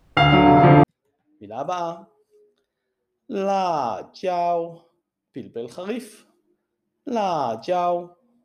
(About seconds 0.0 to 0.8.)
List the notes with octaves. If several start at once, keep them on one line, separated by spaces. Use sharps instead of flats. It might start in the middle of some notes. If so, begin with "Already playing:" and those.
D2 F5
D3 F#3
F1
D3 F3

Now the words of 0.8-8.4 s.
מילה הבאה, לה ג'או, פלפל חריף. לה ג'או,